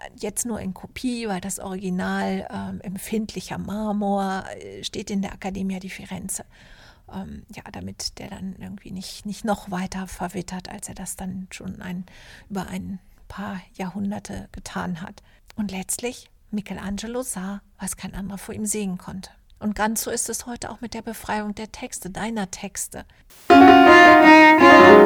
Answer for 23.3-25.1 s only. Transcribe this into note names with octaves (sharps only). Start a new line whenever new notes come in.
C#4 F4
F#4
F4
D#4 F4
D#4
D#4
C#4 F4
D#4
F#3
G#3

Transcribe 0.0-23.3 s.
jetzt nur in Kopie, weil das Original ähm, empfindlicher Marmor äh, steht in der Accademia di Firenze. Ähm, ja, damit der dann irgendwie nicht, nicht noch weiter verwittert, als er das dann schon ein, über ein paar Jahrhunderte getan hat. Und letztlich Michelangelo sah, was kein anderer vor ihm sehen konnte. Und ganz so ist es heute auch mit der Befreiung der Texte, deiner Texte.